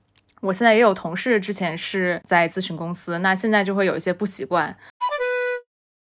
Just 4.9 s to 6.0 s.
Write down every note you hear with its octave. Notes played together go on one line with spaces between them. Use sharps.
B5
D5
B4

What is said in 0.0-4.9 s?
我现在也有同事之前是在咨询公司，那现在就会有一些不习惯，